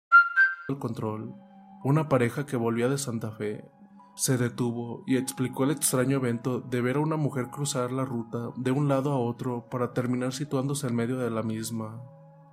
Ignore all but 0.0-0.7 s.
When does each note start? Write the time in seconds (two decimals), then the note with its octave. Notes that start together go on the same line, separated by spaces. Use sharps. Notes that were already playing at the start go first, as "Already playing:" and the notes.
0.12 F6
0.36 G6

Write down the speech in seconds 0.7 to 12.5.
el control, una pareja que volvía de Santa Fe se detuvo y explicó el extraño evento de ver a una mujer cruzar la ruta de un lado a otro para terminar situándose en medio de la misma.